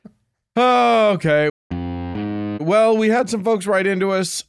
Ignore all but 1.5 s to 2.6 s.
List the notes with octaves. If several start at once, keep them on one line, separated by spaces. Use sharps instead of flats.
F2
G#2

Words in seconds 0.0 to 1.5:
Oh, okay.